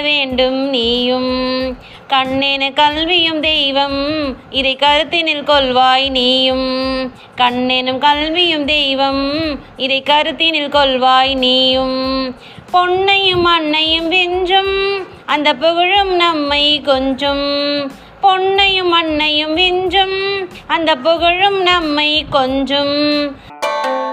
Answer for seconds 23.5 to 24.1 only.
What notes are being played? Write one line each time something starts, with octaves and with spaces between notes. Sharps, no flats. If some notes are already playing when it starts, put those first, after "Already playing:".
Already playing: D3
A3 D5
C4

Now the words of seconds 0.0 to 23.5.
வேண்டும் நீயும். கண்ணென கல்வியும் தெய்வம். இதை கருத்தினில் கொள்வாய் நீயும். கண்ணெனும் கல்வியும் தெய்வம். இதை கருத்தினில் கொள்வாய் நீயும். பொன்னையும் அன்னையும் வெஞ்சும் அந்த புகழும் நம்மை கொஞ்சம். பொன்னையும் அன்னையும் விஞ்சும் அந்த புகழும் நம்மை கொஞ்சம்.